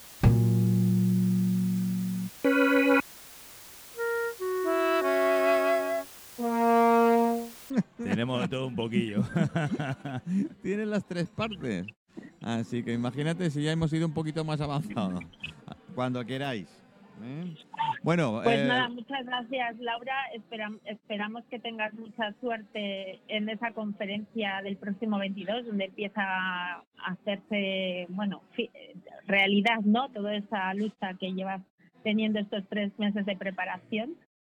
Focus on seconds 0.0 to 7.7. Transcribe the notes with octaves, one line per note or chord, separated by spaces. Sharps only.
A#2 F#3
C#4 B4
A#4
F#4
E4
C#4 E5 G#6
A#3